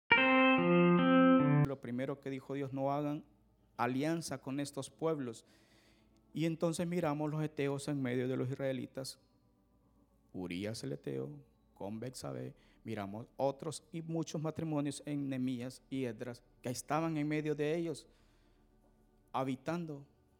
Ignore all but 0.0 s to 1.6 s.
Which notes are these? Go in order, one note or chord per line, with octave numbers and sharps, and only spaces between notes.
A#4
C4 C5
F3
C4
D3